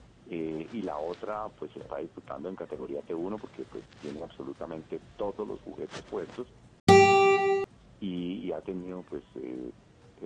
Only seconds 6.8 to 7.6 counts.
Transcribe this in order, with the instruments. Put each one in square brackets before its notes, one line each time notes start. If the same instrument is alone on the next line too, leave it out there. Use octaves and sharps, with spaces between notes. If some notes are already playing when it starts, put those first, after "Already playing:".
[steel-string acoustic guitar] G4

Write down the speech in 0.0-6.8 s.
eh, y la otra pues se está disputando en categoría T1 porque pues tiene absolutamente todos los juguetes puestos